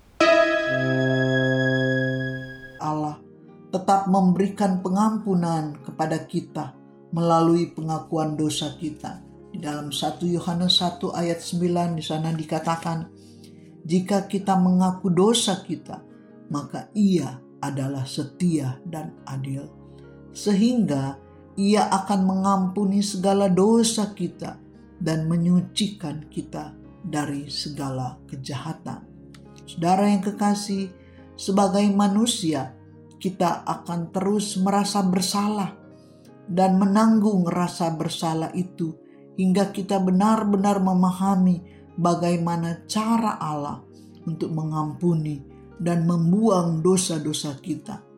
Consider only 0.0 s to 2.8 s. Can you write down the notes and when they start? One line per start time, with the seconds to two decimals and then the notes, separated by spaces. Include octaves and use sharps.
0.20 E4 D#5 E5 G#6
0.69 C3